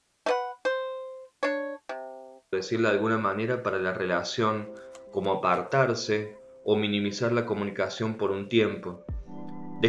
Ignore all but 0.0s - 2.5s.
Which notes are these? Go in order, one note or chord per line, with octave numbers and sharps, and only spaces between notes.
A3 B4 F#5
C5
D4 C#5
C3